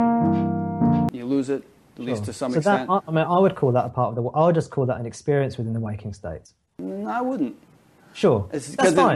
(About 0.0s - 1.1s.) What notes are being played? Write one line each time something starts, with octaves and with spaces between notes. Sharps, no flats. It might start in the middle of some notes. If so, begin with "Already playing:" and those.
Already playing: A#3
G2 E3
F2 D3 A#3